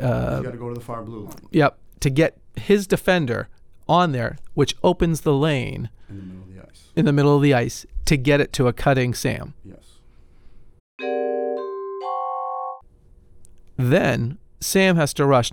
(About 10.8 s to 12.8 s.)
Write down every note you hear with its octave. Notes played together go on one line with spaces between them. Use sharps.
C4 G4 G#4 A#4 D5 F#5
G4 C6
C5 F#5 G5 A5 C6 C#6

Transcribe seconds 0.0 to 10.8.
Uh, He's got to go to the far blue line. Yep, to get his defender on there, which opens the lane in the middle of the ice. In the middle of the ice to get it to a cutting Sam. Yes.